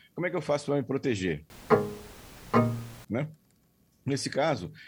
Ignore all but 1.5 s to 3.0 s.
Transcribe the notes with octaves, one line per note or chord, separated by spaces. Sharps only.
G#2 D#3 G#3 B3
A#2 G3 B3 D#4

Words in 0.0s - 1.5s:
Como é que eu faço para me proteger?